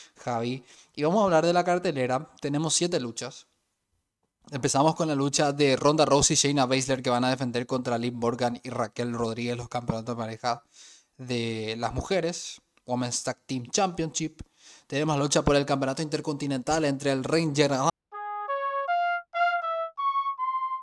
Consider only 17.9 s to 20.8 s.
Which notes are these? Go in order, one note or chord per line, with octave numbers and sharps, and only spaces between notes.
G#4
C#5
F5
F5
E5
C#6
C6